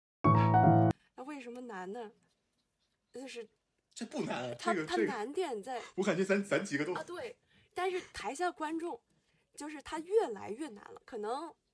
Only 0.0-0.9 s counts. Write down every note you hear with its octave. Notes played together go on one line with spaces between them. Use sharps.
A2 E3 C#6
A#5
F#5
A2 E3 F5